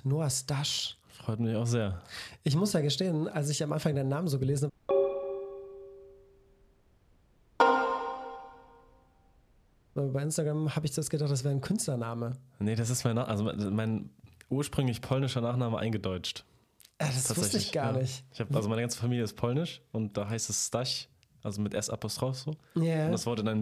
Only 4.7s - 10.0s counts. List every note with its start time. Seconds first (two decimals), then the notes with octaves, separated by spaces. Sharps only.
4.89 G4 C#5
7.60 C4 A#4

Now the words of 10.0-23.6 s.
habe bei Instagram, habe ich das gedacht, das wäre ein Künstlername. Nee, das ist mein, Na also mein ursprünglich polnischer Nachname eingedeutscht. Ah, das wusste ich gar ja. nicht. Ich hab, also meine ganze Familie ist polnisch und da heißt es Stach, also mit S-Apostroph so. Ja. Und das Wort in einem